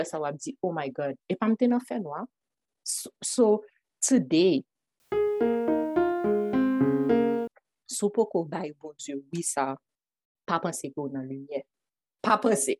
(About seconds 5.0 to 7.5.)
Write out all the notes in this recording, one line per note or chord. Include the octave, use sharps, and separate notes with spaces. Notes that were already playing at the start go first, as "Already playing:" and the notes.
G#4
A#3
D#4
F4
G#3
C4
C#3
A#3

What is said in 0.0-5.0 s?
sa wap di, oh my God, e pa mte nan fè noa. So, today,